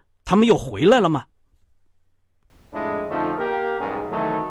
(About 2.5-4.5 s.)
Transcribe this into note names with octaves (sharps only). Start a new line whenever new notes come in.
F2 A2 G#3 D4 E4
F2 D3 F3 A3 C#4 D#4
A#3 G4 A#4
B1 E2 G#2 G3 C#4 G#4
C2 D#3 E3 F#3 A3 D#4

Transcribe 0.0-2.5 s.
他们又回来了吗？